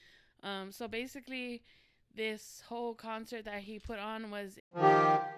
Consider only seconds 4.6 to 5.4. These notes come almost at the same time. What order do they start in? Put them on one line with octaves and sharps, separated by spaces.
F3 D#3 G4